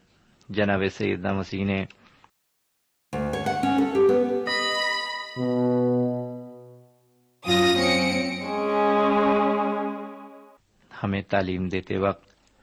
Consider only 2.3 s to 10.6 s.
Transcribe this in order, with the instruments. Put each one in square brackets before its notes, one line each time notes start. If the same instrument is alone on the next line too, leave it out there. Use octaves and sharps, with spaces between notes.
[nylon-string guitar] D2
C#5
F#5
C#4
A4
G4
B3
[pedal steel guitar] D#5 [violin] B5
[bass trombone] B2
[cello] F#2 F4 [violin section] D#6 A#6
[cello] C4 [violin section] C#4 C#7 D7
[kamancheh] G#3 C#4